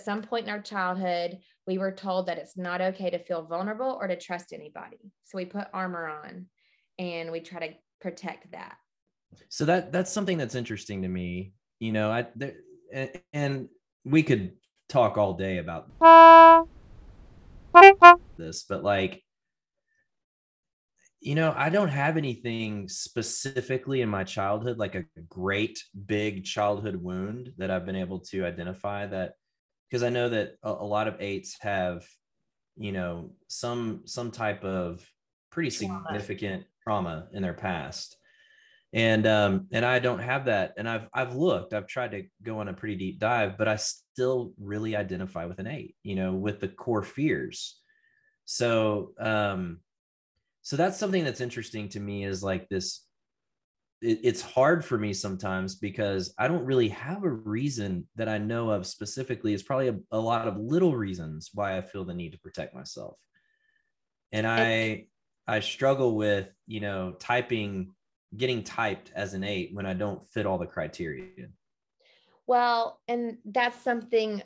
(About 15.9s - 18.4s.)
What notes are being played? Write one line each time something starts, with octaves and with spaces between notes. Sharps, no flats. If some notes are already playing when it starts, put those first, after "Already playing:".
E4
F4
G4
F4